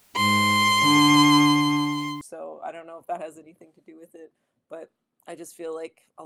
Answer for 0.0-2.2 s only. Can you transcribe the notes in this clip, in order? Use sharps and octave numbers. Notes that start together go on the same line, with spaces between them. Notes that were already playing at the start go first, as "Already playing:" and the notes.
G#2 C6
D3